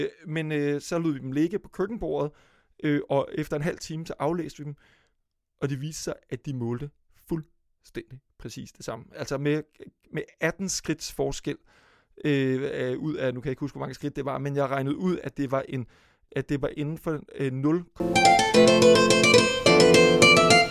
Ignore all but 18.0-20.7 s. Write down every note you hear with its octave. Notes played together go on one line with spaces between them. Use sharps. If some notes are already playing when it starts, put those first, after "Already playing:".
Already playing: A2 F3 C4
G5
F5
A4
C3 F3 A3 B4
C5
B4
C5
C5
D5
B4
C5
E2 D3 F3 D5
B4
C5
D5
E5
F5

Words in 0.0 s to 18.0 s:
Øh, men øh, så lod vi dem ligge på køkkenbordet, øh, og efter en halv time, så aflæste vi dem, og det viste sig, at de målte fuldstændig præcis det samme. Altså med, med 18 skridts forskel øh, øh, ud af, nu kan jeg ikke huske, hvor mange skridt det var, men jeg regnede ud, at det var, en, at det var inden for øh,